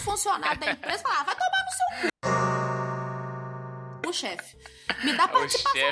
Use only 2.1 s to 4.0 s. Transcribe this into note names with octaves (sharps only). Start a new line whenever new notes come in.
C3 F#3 G#3 A#3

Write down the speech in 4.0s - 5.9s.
cu, chefe. Me dá participação